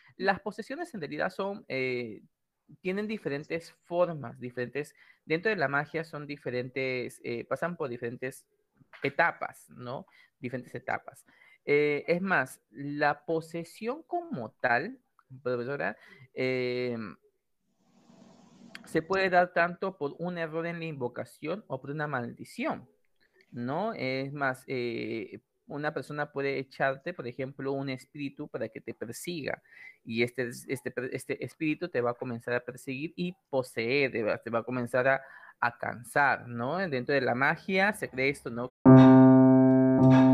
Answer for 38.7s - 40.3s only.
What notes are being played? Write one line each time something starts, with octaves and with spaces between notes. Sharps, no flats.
C3
C3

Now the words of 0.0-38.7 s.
Las posesiones en realidad son, eh, tienen diferentes formas, diferentes, dentro de la magia son diferentes, eh, pasan por diferentes etapas, ¿no? Diferentes etapas. Eh, es más, la posesión como tal, profesora, se puede dar tanto por un error en la invocación o por una maldición, ¿no? Es más, eh, una persona puede echarte, por ejemplo, un espíritu para que te persiga y este, este, este espíritu te va a comenzar a perseguir y poseer, te va a comenzar a, cansar, ¿no? Dentro de la magia se cree esto, ¿no?